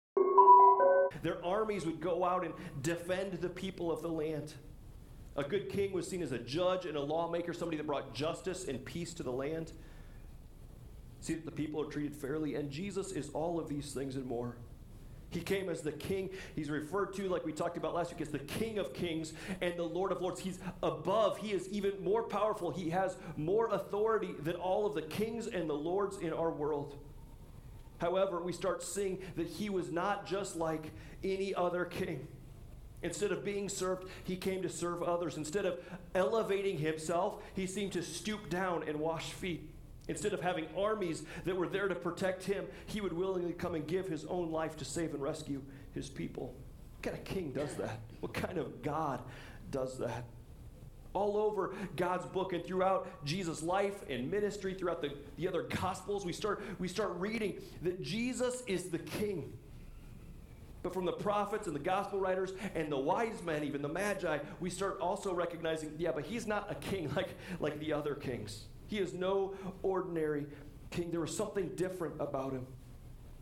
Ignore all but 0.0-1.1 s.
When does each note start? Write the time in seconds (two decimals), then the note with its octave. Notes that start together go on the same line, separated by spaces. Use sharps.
0.17 G4
0.38 B5
0.59 F#5
0.80 C#5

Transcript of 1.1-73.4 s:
Their armies would go out and defend the people of the land. A good king was seen as a judge and a lawmaker, somebody that brought justice and peace to the land. See that the people are treated fairly. And Jesus is all of these things and more. He came as the king. He's referred to, like we talked about last week, as the King of Kings and the Lord of Lords. He's above. He is even more powerful. He has more authority than all of the kings and the lords in our world. However, we start seeing that he was not just like any other king. Instead of being served, he came to serve others. Instead of elevating himself, he seemed to stoop down and wash feet. Instead of having armies that were there to protect him, he would willingly come and give his own life to save and rescue his people. What kind of king does that? What kind of God does that? All over God's book and throughout Jesus' life and ministry, throughout the, the other gospels, we start, we start reading that Jesus is the king. But from the prophets and the gospel writers and the wise men, even the magi, we start also recognizing, yeah, but he's not a king like, like the other kings. He is no ordinary king. There was something different about him.